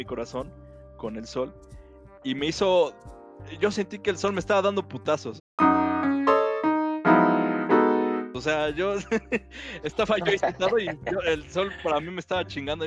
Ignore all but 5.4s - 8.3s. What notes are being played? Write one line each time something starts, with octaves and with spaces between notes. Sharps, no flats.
F#2 D#4 D#6
C#4
A4 C#5 D#5 C6 C#6
D#4
F3 F#3 G#3 B3 D#4 E4
G#3 B3 D#4 F#4 A4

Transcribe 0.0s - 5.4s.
mi corazón con el sol. Y me hizo. Yo sentí que el sol me estaba dando putazos.